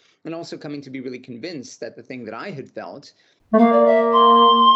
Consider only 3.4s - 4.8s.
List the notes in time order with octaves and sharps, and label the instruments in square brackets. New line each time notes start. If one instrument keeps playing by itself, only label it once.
[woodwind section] A3
[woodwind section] A#3 [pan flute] F5
[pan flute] D5
E5
C6